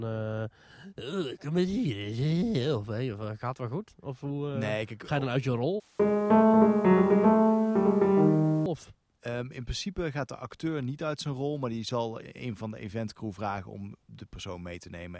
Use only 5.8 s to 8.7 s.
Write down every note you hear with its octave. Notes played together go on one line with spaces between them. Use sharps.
G#3
A3
A3
G#3
F#3
G3
G#3
A3
G3
G#3
G3
D#3